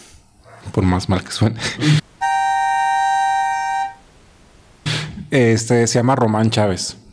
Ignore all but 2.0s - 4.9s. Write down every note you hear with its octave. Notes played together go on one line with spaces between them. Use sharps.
G5 A#5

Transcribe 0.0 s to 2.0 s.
por más mal que suene.